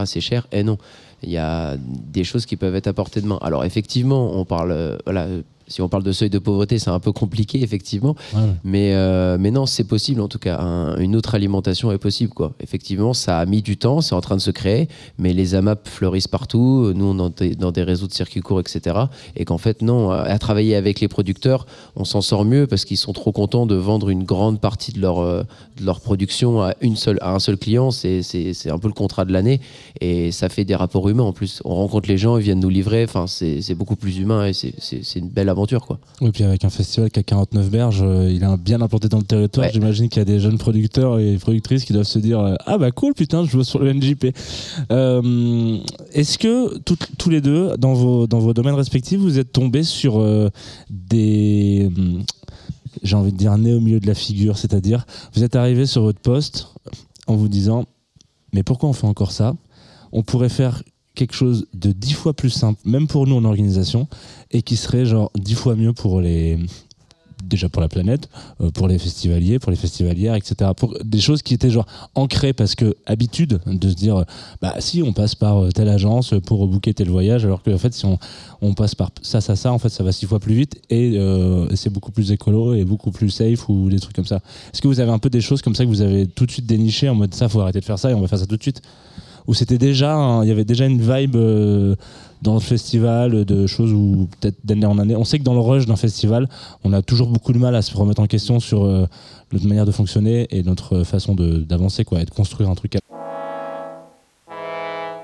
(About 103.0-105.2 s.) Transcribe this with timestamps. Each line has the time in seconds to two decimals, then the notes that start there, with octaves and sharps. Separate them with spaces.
103.12 E3 A#3 C4 C#4
104.50 G#2 E3